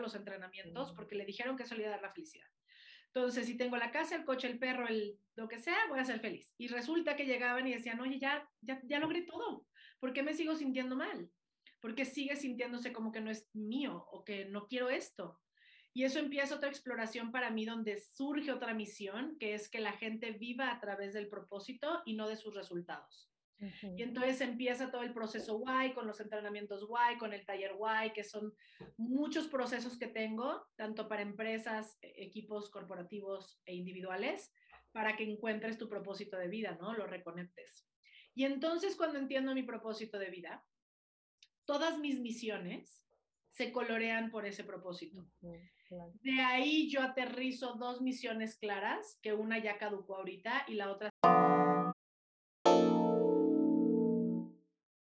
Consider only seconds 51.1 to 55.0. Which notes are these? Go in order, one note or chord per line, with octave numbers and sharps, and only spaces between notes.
D3 F3 F#3 B3 D4 F4 D6
F3 A#3 C#4 D#4 A4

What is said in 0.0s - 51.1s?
los entrenamientos porque le dijeron que eso le iba a dar la felicidad. Entonces, si tengo la casa, el coche, el perro, el, lo que sea, voy a ser feliz. Y resulta que llegaban y decían, oye, ya, ya, ya logré todo. ¿Por qué me sigo sintiendo mal? ¿Por qué sigue sintiéndose como que no es mío o que no quiero esto? Y eso empieza otra exploración para mí donde surge otra misión, que es que la gente viva a través del propósito y no de sus resultados. Y entonces empieza todo el proceso Y con los entrenamientos Y, con el taller Y, que son muchos procesos que tengo, tanto para empresas, e, equipos corporativos e individuales, para que encuentres tu propósito de vida, ¿no? Lo reconectes. Y entonces cuando entiendo mi propósito de vida, todas mis misiones se colorean por ese propósito. De ahí yo aterrizo dos misiones claras, que una ya caducó ahorita y la otra